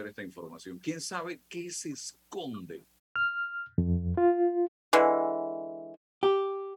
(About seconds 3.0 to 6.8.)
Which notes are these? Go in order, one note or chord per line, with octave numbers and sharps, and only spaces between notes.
F6
F2
F4
D3 E3 G#3
G4